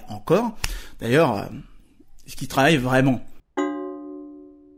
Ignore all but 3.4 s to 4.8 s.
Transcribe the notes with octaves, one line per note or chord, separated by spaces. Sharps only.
D4 F#4 C#5 F5 C6 D#6